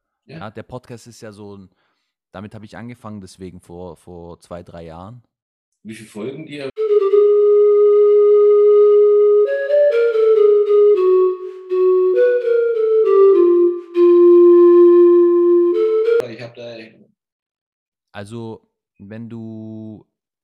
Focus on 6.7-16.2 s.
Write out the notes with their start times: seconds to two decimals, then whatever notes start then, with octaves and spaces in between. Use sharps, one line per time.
6.77 A4
6.88 G#4
6.99 G4
7.10 G#4
9.46 C#5
9.69 D5
9.91 A#4
10.13 A4
10.35 G#4
10.66 G#4
10.95 F#4
11.70 F#4
12.15 B4
12.40 B4
12.44 A#4
12.74 A4
13.05 G4
13.34 F4
13.95 F4
15.74 A4
16.04 A#4